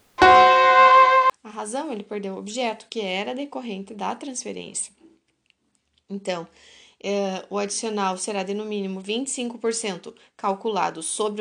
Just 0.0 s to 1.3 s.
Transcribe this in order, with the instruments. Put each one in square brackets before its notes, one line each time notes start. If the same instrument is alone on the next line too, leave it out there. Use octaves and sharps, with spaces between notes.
[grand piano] F#4 [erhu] C5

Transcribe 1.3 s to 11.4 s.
a razão, ele perdeu o objeto que era decorrente da transferência. Então, é, o adicional será de no mínimo 25% calculado sobre